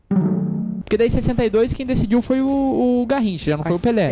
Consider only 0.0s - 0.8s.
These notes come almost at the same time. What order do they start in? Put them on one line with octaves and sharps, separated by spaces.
G3 F#3 D#3 A3